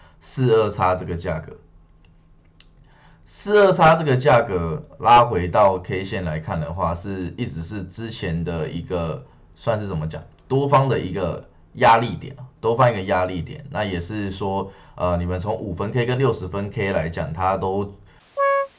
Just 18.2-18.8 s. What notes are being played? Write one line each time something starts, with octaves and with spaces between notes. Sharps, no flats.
C#5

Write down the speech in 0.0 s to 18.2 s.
四二叉这个价格。四二叉这个价格拉回到 K 线来看的话，是一直是之前的一个 算是怎么讲多方的一个。压力点多放一个压力点，那也是说，呃，你们从五分 K 跟六十分 K 来讲，它都